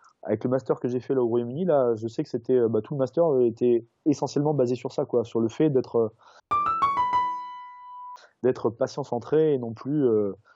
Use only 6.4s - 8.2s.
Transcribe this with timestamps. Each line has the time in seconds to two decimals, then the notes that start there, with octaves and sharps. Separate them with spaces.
6.51 D6
6.66 E6
6.82 C#6
6.97 B5
7.13 B5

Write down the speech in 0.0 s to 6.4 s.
avec le master que j'ai fait là au Royaume-Uni, là, je sais que c'était, bah, tout le master était essentiellement basé sur ça, quoi, sur le fait d'être,